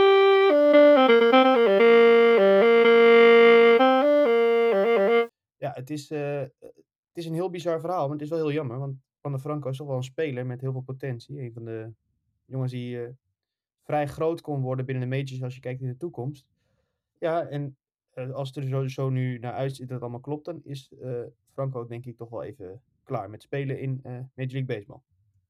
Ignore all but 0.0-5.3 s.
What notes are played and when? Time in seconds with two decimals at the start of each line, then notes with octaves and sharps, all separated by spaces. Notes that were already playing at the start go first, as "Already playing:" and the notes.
Already playing: G4
0.51 D4
0.73 D4
0.97 C4
1.08 A#3
1.21 A#3
1.33 C4
1.44 C4
1.56 A#3
1.67 G3
1.80 A#3
2.38 G3
2.62 A#3
2.85 A#3
3.79 C4
4.02 D4
4.25 A#3
4.73 G3
4.85 A#3
4.97 G3
5.08 A#3